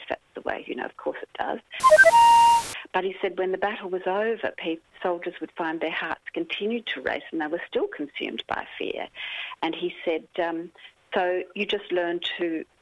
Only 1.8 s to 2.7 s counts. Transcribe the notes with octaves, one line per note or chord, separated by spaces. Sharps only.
C6
D#5
G6
E5
A#5